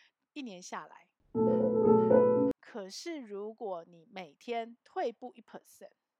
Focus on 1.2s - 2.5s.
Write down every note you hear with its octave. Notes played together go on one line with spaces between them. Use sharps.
B2 F#3 A3 A4
B4
B4
A4
G#4
B2 F#3 A3 A4
B4
C#3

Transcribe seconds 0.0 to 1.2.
一年下来。